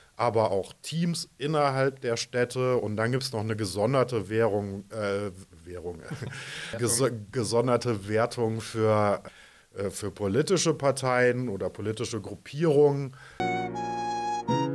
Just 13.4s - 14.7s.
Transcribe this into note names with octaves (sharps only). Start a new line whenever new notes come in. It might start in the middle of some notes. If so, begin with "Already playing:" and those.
Already playing: A#1 A#2 F#3 C#4 F#5
G#5
C#3 E3 A#5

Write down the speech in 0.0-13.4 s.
aber auch Teams innerhalb der Städte und dann gibt es noch eine gesonderte Währung, äh, Währung, ges gesonderte Wertung für, äh, für politische Parteien oder politische Gruppierungen.